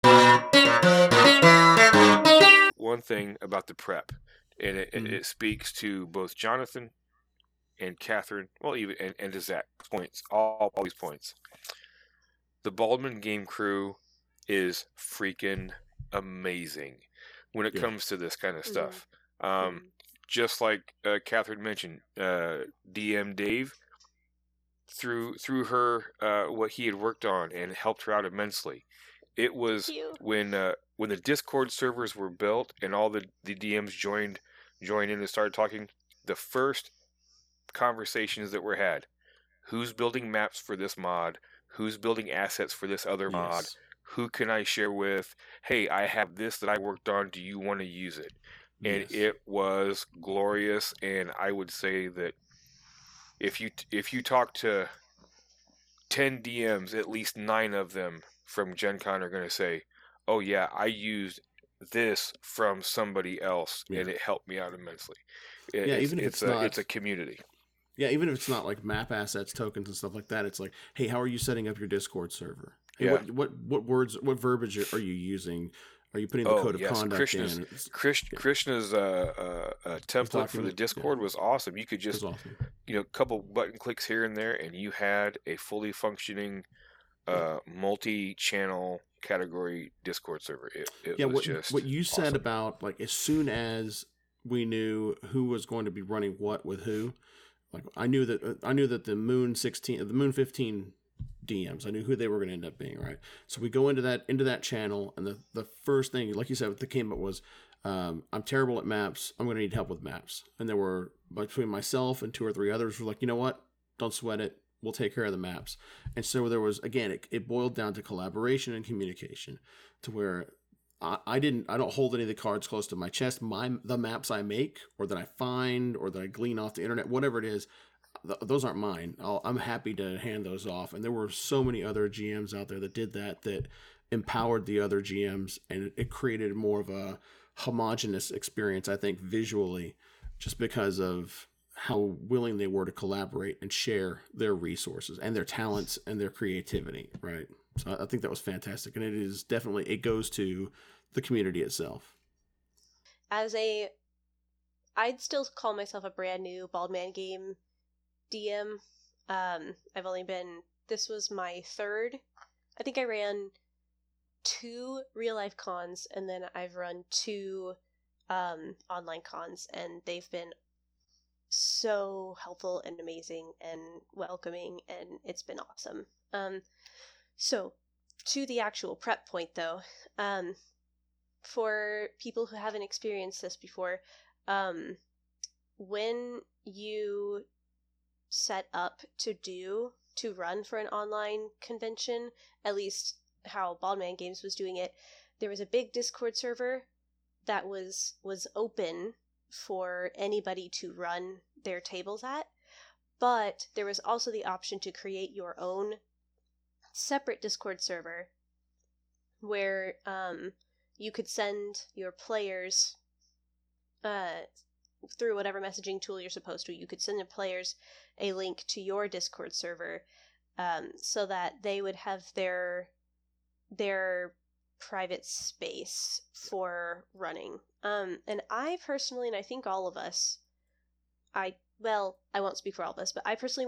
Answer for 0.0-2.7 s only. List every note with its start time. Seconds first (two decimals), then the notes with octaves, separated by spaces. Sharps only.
0.04 A#2
0.53 C#4
0.65 A#2
0.83 F3
1.11 A2
1.24 C#4
1.42 E3
1.77 A3
1.93 G2
2.25 D#4
2.40 G4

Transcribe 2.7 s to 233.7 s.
one thing about the prep, and it, Mhm. it speaks to both Jonathan and Katherine, well, even and, and to Zac's points, all all these points. The Baldman Game crew is freaking amazing when it Yeah. comes to this kind of Mhm. stuff. Um, just like uh, Katherine mentioned, uh, DM Dave through through her uh, what he had worked on and helped her out immensely. It was when uh, when the Discord servers were built and all the, the DMs joined joined in and started talking. The first conversations that were had: who's building maps for this mod? Who's building assets for this other mod? Who can I share with? Hey, I have this that I worked on. Do you want to use it? and Yes. it was glorious. And I would say that if you if you talk to ten DMs, at least nine of them from Gen Con are going to say, "Oh yeah, I used this from somebody else, and it helped me out immensely." It- Yeah, it's, even if it's, it's a not- it's a community. Yeah, even if it's not like map assets, tokens, and stuff like that, it's like, hey, how are you setting up your Discord server? Yeah. what what what words, what verbiage are you using? Are you putting the Oh, code of yes, conduct Krishna's- in? Krish, Krishna's uh, uh, uh, template for the Discord yeah. was awesome. You could just awesome. you know, a couple button clicks here and there, and you had a fully functioning uh, multi-channel category Discord server. It, it yeah, was what just what you said about like as soon as we knew who was going to be running what with who, like I knew that uh, I knew that the Moon sixteen, the Moon fifteen DMs, I knew who they were going to end up being, right? So we go into that into that channel, and the the first thing, like you said, that came up was. Um, I'm terrible at maps. I'm going to need help with maps. And there were between myself and two or three others were like, you know what? Don't sweat it. We'll take care of the maps. And so there was again, it, it boiled down to collaboration and communication, to where I, I didn't I don't hold any of the cards close to my chest. My the maps I make or that I find or that I glean off the internet, whatever it is, th- those aren't mine. I'll, I'm happy to hand those off. And there were so many other GMs out there that did that that empowered the other GMs and it, it created more of a homogenous experience. I think visually, just because of how willing they were to collaborate and share their resources and their talents and their creativity. Right. So I- I think that was fantastic, and it is definitely it goes to the community itself. as a I'd still call myself a brand new Baldman Game DM. Um, I've only been. This was my third. I think I ran two real life cons, and then I've run two um, online cons, and they've been so helpful and amazing and welcoming, and it's been awesome. Um, so, to the actual prep point, though, um, for people who haven't experienced this before, um, when you set up to do to run for an online convention, at least how Baldman Games was doing it, there was a big Discord server that was was open for anybody to run their tables at, but there was also the option to create your own separate Discord server where um, you could send your players uh, through whatever messaging tool you're supposed to. You could send the players a link to your Discord server um, so that they would have their their private space for running. Um, and I personally, and I think all of us, I well, I won't speak for all of us, but I personally